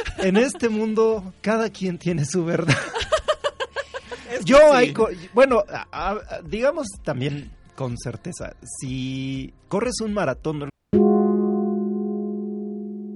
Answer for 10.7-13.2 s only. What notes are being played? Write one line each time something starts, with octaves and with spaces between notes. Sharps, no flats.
G#3 F4 F#4